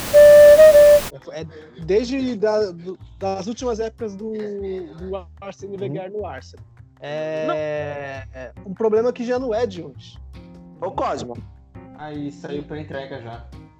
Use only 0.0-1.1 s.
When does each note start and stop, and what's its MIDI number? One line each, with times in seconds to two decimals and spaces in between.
0.14 0.56 74
0.58 0.73 75
0.73 0.95 74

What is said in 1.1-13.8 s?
é desde da- do- das últimas épocas do, do Arsene Wenger no Arsenal. É, é um problema que já não é de hoje. Ô Cosmo, Aí saiu pra entrega já.